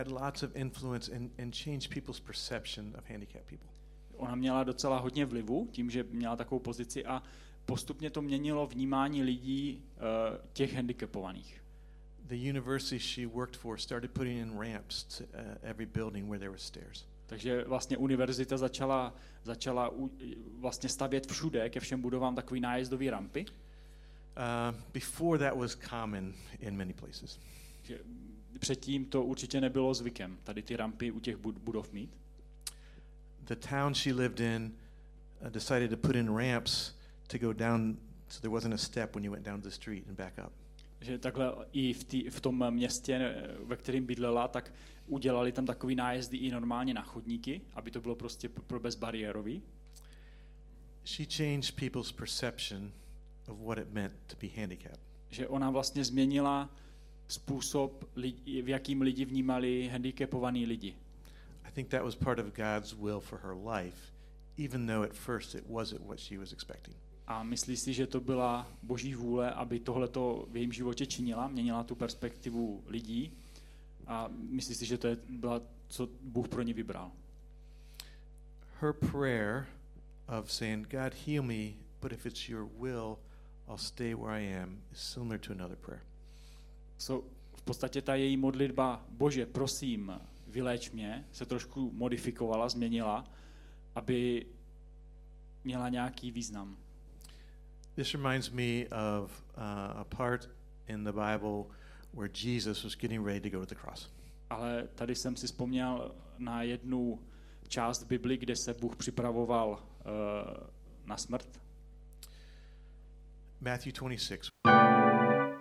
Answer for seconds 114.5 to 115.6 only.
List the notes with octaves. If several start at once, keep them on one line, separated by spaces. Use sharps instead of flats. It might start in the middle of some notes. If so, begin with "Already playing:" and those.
A#2 C#3 A3 B4 D5 F#5 G5 D6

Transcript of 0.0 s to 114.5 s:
had lots of influence and, and changed people's perception of handicapped people. Ona měla docela hodně vlivu tím, že měla takovou pozici a postupně to měnilo vnímání lidí uh, těch handicapovaných. The university she worked for started putting in ramps to uh, every building where there were stairs. Takže vlastně univerzita začala, začala vlastně stavět všude ke všem budovám takový nájezdový rampy. Uh, before that was common in many places. Že předtím to určitě nebylo zvykem, tady ty rampy u těch bud- budov mít. The town she lived in uh, decided to put in ramps to go down so there wasn't a step when you went down the street and back up. Že takhle i v, tý, v tom městě, ve kterém bydlela, tak udělali tam takový nájezdy i normálně na chodníky, aby to bylo prostě pro bezbariérový. She changed people's perception of what it meant to be handicapped. Že ona vlastně změnila způsob, lidi, v jakým lidi vnímali handicapovaný lidi. I think that was part of God's will for her life, even though at first it wasn't what she was expecting. A myslí si, že to byla boží vůle, aby tohleto v jejím životě činila, měnila tu perspektivu lidí a myslí si, že to je, byla, co Bůh pro ní vybral. Her prayer of saying, God, heal me, but if it's your will, I'll stay where I am, is similar to another prayer. So, v podstatě ta její modlitba, Bože, prosím, vyléč mě, se trošku modifikovala, změnila, aby měla nějaký význam. This reminds me of uh, a part in the Bible where Jesus was getting ready to go to the cross. Ale tady jsem si vzpomněl na jednu část Bibli, kde se Bůh připravoval uh, na smrt. Matthew 26,